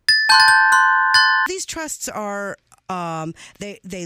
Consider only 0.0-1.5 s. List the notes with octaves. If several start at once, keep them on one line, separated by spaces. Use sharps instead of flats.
A6
A5 C6 F#6 G6
A6
G6
C6 F#6
C6 F#6 A6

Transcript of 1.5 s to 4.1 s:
these trusts are. Um, they they